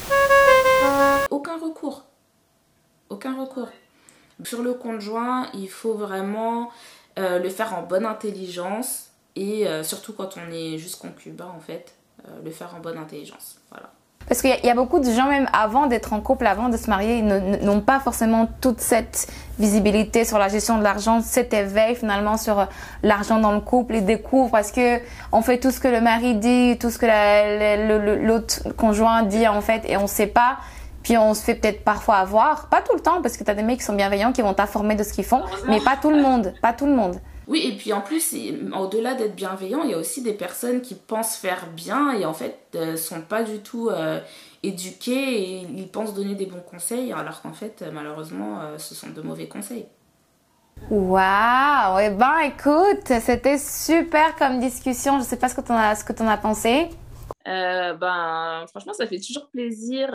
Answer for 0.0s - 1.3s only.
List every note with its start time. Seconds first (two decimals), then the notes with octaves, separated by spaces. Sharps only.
0.11 C#5
0.29 C#5
0.47 C5
0.64 C5
0.81 C#4
0.99 C#5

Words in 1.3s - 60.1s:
aucun recours. Aucun recours. Sur le conjoint, il faut vraiment euh, le faire en bonne intelligence et euh, surtout quand on est juste concubin en fait, le faire en bonne intelligence. Voilà. Parce qu'il y, a beaucoup de gens, même avant d'être en couple, avant de se marier, ils n'ont pas forcément toute cette visibilité sur la gestion de l'argent, cet éveil finalement sur euh, l'argent dans le couple. Ils découvrent parce que on fait tout ce que le mari dit, tout ce que l'autre conjoint dit en fait, et on ne sait pas. Puis on se fait peut-être parfois avoir, pas tout le temps, parce que tu as des mecs qui sont bienveillants, qui vont t'informer de ce qu'ils font, mais pas tout le monde, pas tout le monde. Oui, et puis en plus, au-delà d'être bienveillant, il y a aussi des personnes qui pensent faire bien et en fait euh, sont pas du tout euh, éduquées et ils pensent donner des bons conseils alors qu'en fait, malheureusement, euh, ce sont de mauvais conseils. Waouh! Eh ben, écoute, c'était super comme discussion. Je sais pas ce que que en as pensé. Euh, ben, franchement, ça fait toujours plaisir